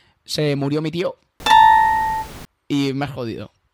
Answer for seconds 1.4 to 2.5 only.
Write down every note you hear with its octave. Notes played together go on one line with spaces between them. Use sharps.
A5 A#5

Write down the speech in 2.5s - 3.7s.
y me has jodido.